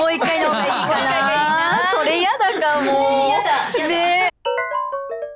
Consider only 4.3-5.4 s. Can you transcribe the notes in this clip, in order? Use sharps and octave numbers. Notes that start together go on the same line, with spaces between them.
B4 C#5 A#5 E7 F#7
E5 C6 F#6 B6 C7
D5 B5 C6
C#5 C#6
A#4 E5
D5